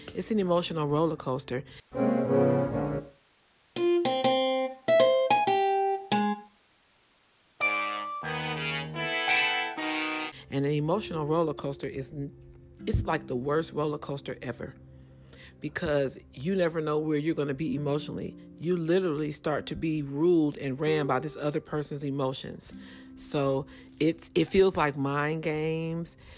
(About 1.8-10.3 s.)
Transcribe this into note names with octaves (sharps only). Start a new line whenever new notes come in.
C3 G#3 A#3 C4 C#4
A2 C#3 F3 B3 C#4
A#1 G#2 D3 A#3 C#4
F4
C4
C4
E5
C5
G#5
G4
G#3
G#2 D5
D#2 D#3 B3
C#3
B3 E4 A4
F#5 G5 A5
B2 D#3 D#4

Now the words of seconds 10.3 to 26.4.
and an emotional roller coaster is it's like the worst roller coaster ever because you never know where you're going to be emotionally. You literally start to be ruled and ran by this other person's emotions. So it's it feels like mind games.